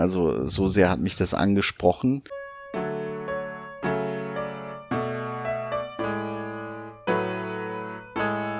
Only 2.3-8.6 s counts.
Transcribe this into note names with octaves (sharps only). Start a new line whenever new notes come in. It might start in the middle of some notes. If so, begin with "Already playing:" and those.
Already playing: C#5
D3 F#3 A3
C#5
C#3 F#3 A3
D5
B2 A3
E5
D5
A2 G#3 D5
A2 F#3 A3 B4
A2 G#3 A4